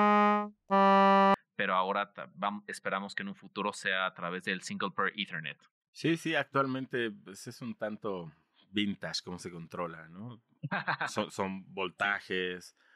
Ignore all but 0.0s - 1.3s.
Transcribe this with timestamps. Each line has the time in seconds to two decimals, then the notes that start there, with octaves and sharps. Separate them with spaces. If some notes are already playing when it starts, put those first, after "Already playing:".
Already playing: G#3
0.72 G3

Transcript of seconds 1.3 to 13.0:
pero ahora esperamos que en un futuro sea a través del Single Pair Ethernet. Sí, sí, actualmente pues, es un tanto vintage cómo se controla, ¿no? son, voltajes,